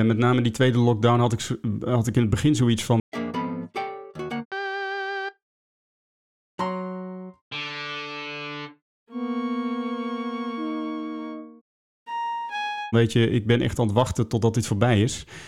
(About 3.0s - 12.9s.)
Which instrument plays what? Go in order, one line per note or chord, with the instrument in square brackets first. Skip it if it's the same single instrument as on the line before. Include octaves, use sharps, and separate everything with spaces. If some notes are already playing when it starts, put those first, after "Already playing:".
[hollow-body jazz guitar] F2 G#2 A#3 D4 G#4 E5
G#2 F3 B3 C4 A4 B5
G4 A4 C#5 D5 G5
D#2 F#4
D2 A#3 F#5
[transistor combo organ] G4
[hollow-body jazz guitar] F#3 [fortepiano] A#5 C6
[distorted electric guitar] D3
[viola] A#3 C#6 [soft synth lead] B3
[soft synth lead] D#4
[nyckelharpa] A#5
G#5